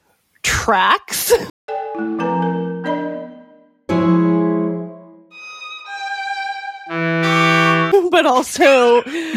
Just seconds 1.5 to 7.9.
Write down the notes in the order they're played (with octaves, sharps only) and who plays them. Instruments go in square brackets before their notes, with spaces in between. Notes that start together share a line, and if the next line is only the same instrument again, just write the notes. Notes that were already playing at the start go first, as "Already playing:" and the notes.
[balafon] A4 D5 G5 G#5
A3 E4
F3 C4 A#4 B4 G#5 A#5
A#4
B3 D4 A#4 D5 D#5 B5
[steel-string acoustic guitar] F3 G#3 E4 G#4 C#5
[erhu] D#6
G5
[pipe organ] E3
[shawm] G4 [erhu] C#6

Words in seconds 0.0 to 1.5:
tracks,